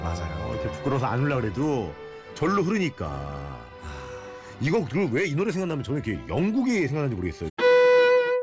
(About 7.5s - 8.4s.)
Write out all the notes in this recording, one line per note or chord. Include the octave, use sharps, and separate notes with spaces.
B4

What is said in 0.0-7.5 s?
맞아요. 이렇게 부끄러워서 안 울려 그래도 절로 흐르니까. 이거 그리고 왜이 노래 생각나면 저는 이렇게 영국이 생각나는지 모르겠어요.